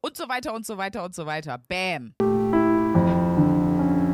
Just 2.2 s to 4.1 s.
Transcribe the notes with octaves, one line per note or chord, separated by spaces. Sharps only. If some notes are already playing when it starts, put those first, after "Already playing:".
Already playing: A#2 A3 G4
E4
F2
D3
C#4